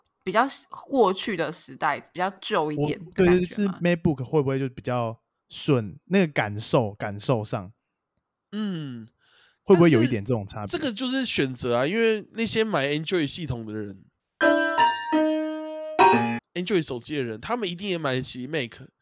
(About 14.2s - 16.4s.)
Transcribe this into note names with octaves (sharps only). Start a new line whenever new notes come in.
D4 E4 G6
A#5 A6 F7
D#4
F#4 G4 A#5 D#7
A#2 G#4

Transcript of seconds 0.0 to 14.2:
比较过去的时代，比较旧一我点对对，就是 MacBook 会不会就比较顺？那个感受感受上嗯，会不会有一点这种差别？这个就是选择啊，因为那些买 Android 系统的人